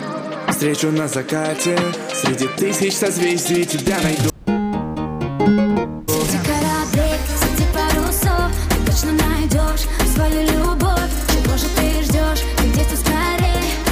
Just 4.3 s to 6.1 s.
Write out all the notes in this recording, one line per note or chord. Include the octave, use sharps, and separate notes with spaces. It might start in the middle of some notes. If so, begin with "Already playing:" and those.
G#3 F4 A#4
D#2 D#4
D#2 D#4
C#3 C#4 F4
D#4 G#4
G#3
G#4 C#5
D#2
F4 A#4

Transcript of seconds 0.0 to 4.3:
Встречу на закате. Среди тысяч созвездий тебя найду.